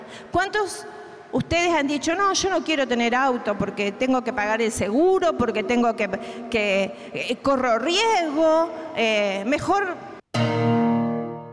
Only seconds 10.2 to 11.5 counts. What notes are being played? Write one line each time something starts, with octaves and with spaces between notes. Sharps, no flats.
A#2 D#3 D#4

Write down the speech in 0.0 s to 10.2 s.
¿Cuántos ustedes han dicho, no, yo no quiero tener auto porque tengo que pagar el seguro, porque tengo que, que eh, corro riesgo, eh, mejor